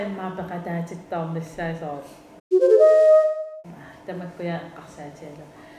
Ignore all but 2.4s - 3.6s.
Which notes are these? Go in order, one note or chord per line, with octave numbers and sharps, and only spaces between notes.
F#4
C5
A4
D#5